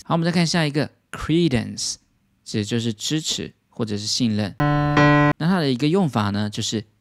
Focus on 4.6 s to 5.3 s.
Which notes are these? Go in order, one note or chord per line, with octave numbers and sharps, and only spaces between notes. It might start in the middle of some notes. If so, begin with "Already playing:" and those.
Already playing: D3
D3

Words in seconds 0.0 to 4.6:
好，我们再看下一个，credence，指的就是支持或者是信任。